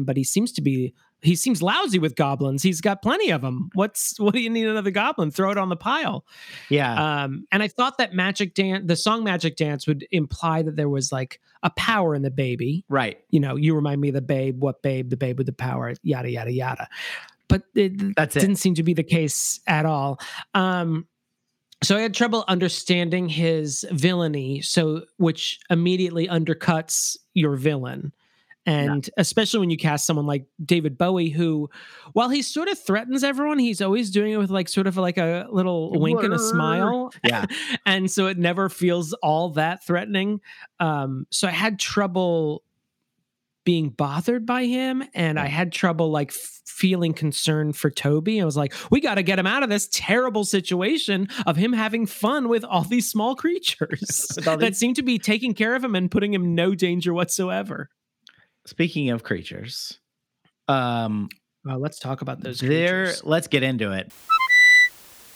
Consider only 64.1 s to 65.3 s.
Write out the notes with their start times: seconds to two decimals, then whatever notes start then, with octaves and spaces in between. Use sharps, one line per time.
64.30 E6
64.39 C6
64.49 B6